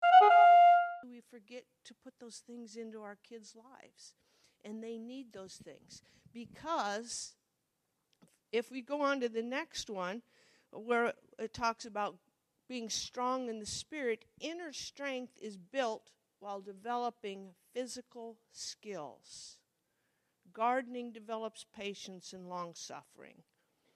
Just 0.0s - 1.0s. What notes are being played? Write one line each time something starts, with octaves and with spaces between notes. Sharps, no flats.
F5
F#5
G#4
F5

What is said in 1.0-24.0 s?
we forget to put those things into our kids lives. And they need those things. Because if we go on to the next one where it talks about being strong in the spirit inner strength is built while developing physical skills. Gardening develops patience and long suffering.